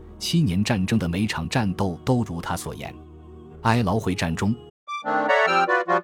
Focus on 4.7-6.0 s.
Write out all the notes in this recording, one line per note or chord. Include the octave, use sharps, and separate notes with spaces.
D6
D#3 A3 C4 D4
A4 C#5 D5 E5 F#5 A#5
F3 G3 C4 G5 E6 F6
F4 F#4 B4 D5
F3 G3 F4 F#4